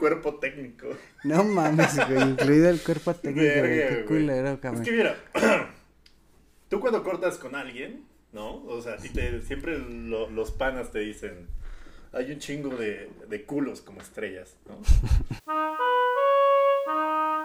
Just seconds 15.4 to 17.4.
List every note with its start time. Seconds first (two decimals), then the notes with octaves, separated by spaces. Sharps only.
15.48 D#4
15.80 B4
16.16 C#5
16.88 D#4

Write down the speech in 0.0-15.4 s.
cuerpo técnico. No mames, güey, incluido el cuerpo técnico, Qué culero, cabrón. Es que mira, tú cuando cortas con alguien, ¿no? O sea, te, siempre los panas te dicen, hay un chingo de, de culos como estrellas, ¿no?